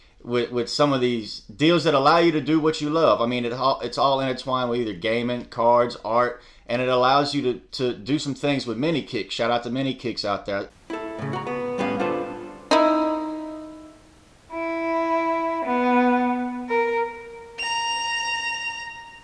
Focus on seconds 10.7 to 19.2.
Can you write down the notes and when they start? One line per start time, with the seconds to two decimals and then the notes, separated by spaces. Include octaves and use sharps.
10.90 E4 A4
11.19 A2 C#3
11.33 F#4 A#5
11.47 B3
11.78 A2 G3 B3 C#4 B4 F5
12.00 D4 F4 A4 B4 C5
12.71 D#4 E4
14.51 E4
15.64 B3
16.69 A#4
17.59 A#5 F7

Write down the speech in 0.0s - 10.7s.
with with some of these deals that allow you to do what you love. I mean, it all, it's all intertwined with either gaming, cards, art, and it allows you to, to do some things with Mini Kicks. Shout out to Mini Kicks out there.